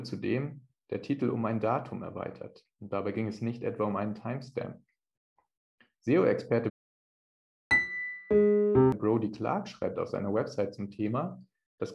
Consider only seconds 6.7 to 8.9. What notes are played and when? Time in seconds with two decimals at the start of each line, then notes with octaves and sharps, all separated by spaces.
7.71 B6
8.31 G#3
8.75 C3